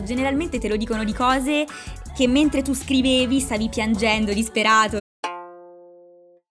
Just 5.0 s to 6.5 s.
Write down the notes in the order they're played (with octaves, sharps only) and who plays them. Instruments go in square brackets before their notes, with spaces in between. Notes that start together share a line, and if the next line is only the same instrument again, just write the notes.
[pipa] F3